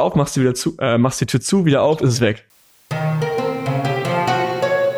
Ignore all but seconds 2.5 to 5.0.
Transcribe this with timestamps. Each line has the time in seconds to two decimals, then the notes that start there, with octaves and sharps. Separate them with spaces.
2.91 D#3
3.22 A#4
3.38 C4
3.66 C#3
3.85 G4
4.05 F3
4.27 F#4
4.62 C#5